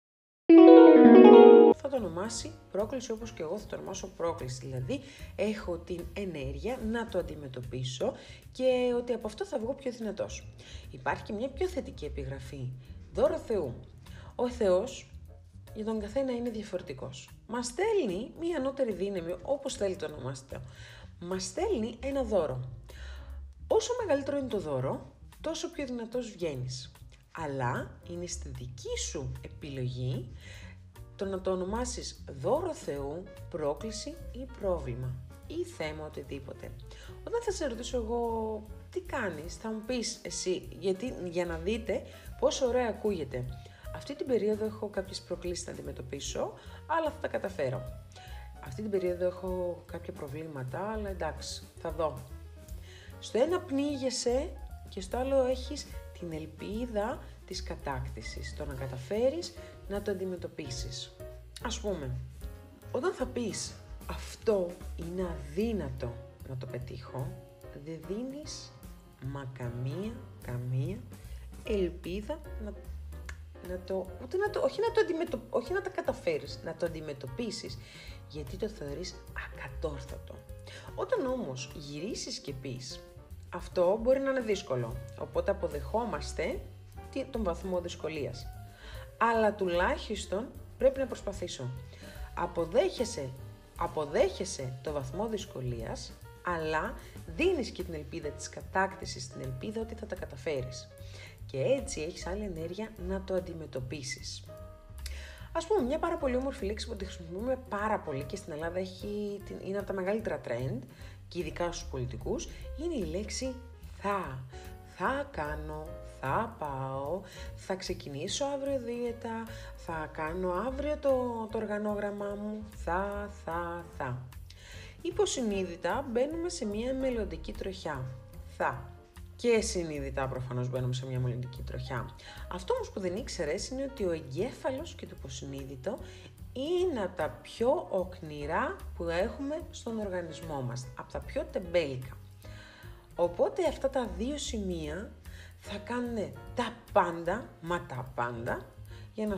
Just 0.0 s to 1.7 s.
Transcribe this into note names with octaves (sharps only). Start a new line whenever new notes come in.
E4
F#4
B4
A#4
D#4
B3
A#3
F#4
G#4
A#4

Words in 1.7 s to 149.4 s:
θα το ονομάσει πρόκληση όπως και εγώ θα το ονομάσω πρόκληση, δηλαδή έχω την ενέργεια να το αντιμετωπίσω και ότι από αυτό θα βγω πιο δυνατός. Υπάρχει και μια πιο θετική επιγραφή, δώρο Θεού. Ο Θεός για τον καθένα είναι διαφορετικός. Μας στέλνει μια ανώτερη δύναμη, όπως θέλει το ονομάστε. Μας στέλνει ένα δώρο. Όσο μεγαλύτερο είναι το δώρο, τόσο πιο δυνατός βγαίνεις. Αλλά είναι στη δική σου επιλογή το να το ονομάσεις δώρο Θεού, πρόκληση ή πρόβλημα ή θέμα οτιδήποτε. Όταν θα σε ρωτήσω εγώ τι κάνεις, θα μου πεις εσύ, γιατί, για να δείτε πόσο ωραία ακούγεται. Αυτή την περίοδο έχω κάποιες προκλήσεις να αντιμετωπίσω, αλλά θα τα καταφέρω. Αυτή την περίοδο έχω κάποια προβλήματα, αλλά εντάξει, θα δω. Στο ένα πνίγεσαι και στο άλλο έχεις την ελπίδα της κατάκτησης, το να καταφέρεις να το αντιμετωπίσεις. Ας πούμε, όταν θα πεις αυτό είναι αδύνατο να το πετύχω, δεν δίνεις μα καμία, καμία ελπίδα να, να το, ούτε να το, όχι να το αντιμετω, όχι να τα καταφέρεις, να το αντιμετωπίσεις, γιατί το θεωρείς ακατόρθωτο. Όταν όμως γυρίσεις και πεις, αυτό μπορεί να είναι δύσκολο, οπότε αποδεχόμαστε τον βαθμό δυσκολίας. Αλλά τουλάχιστον πρέπει να προσπαθήσω. Αποδέχεσαι, αποδέχεσαι το βαθμό δυσκολίας, αλλά δίνεις και την ελπίδα της κατάκτησης, την ελπίδα ότι θα τα καταφέρεις. Και έτσι έχεις άλλη ενέργεια να το αντιμετωπίσεις. Ας πούμε, μια πάρα πολύ όμορφη λέξη που τη χρησιμοποιούμε πάρα πολύ και στην Ελλάδα έχει, είναι από τα μεγαλύτερα trend και ειδικά στους πολιτικούς, είναι η λέξη θα θα κάνω, θα πάω, θα ξεκινήσω αύριο δίαιτα, θα κάνω αύριο το, το οργανόγραμμά μου, θα, θα, θα. Υποσυνείδητα μπαίνουμε σε μια μελλοντική τροχιά. Θα. Και συνείδητα προφανώς μπαίνουμε σε μια μελλοντική τροχιά. Αυτό όμως που δεν ήξερε είναι ότι ο εγκέφαλος και το υποσυνείδητο είναι από τα πιο οκνηρά που έχουμε στον οργανισμό μας, από τα πιο τεμπέλικα. Οπότε αυτά τα δύο σημεία θα κάνουν τα πάντα, μα τα πάντα, για να